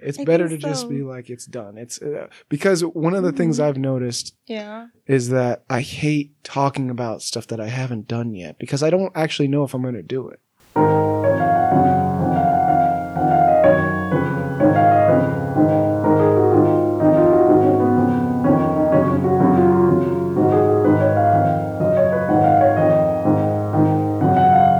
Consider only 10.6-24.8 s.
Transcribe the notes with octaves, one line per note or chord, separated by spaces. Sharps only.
G#2 D#3 A#4
F2 D#3 C#5
F5
F#5
F#2 C#3 F#5
F2 D#3 F#5
F5
F#5
F2 D#3 F5
F2 D#3 F#5
F5
D#5
F#2 D#3 C#5
F2 C#3 B4
G#2 D#3 C#5
F5
D#5
F2 C#3 B4
G#2 D#3
G#2 D#3 A#4
G#4
F#4
G#2 D#3 F4
F2 D#3 D#4
F4
F#4
G#2 D#3 F#4
C#4
B3
F2 C#3
F2 D#3 C#4
D#4
F#2 C#3 C#4
C#4
F#4
F#2 C#3 F#4
F4
F4
F#2 C#3
G#2 D#3 F#4
G#4
G#4
G#2 D#3 B4
C#5
F5
F2 D#3 F5
F#2 C#3 D#5
C#5
B4
G#2 D#3 F#5
F5
C#5
F2 D#3 D#5
G#2 D#3
G#2 D#3
F#2 C#3 F#5
F#5
F5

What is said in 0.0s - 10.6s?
It's I better to think just be like it's done. It's uh, because one of the things Mhm. I've noticed yeah. is that I hate talking about stuff that I haven't done yet because I don't actually know if I'm going to do it.